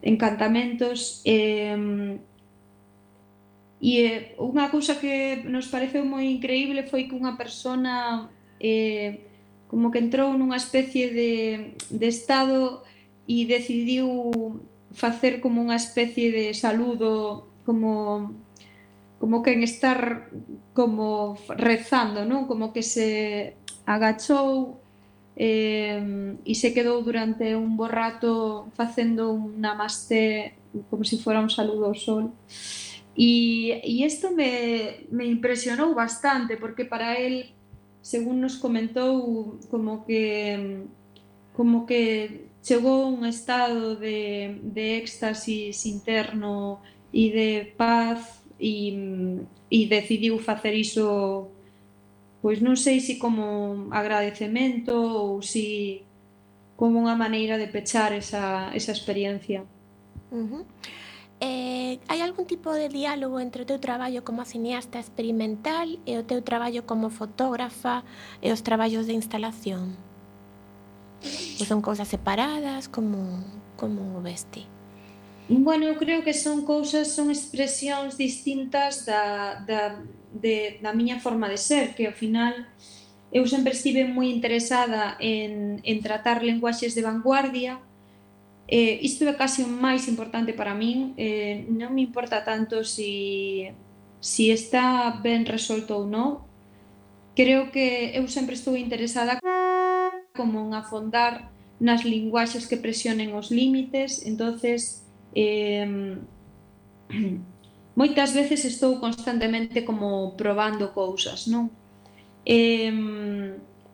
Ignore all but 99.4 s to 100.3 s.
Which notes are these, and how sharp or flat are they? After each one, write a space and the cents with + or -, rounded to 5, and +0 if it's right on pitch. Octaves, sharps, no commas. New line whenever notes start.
F#4 -5